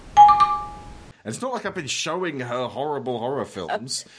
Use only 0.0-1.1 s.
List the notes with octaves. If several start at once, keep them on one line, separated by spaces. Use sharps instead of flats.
G#5
D6
D6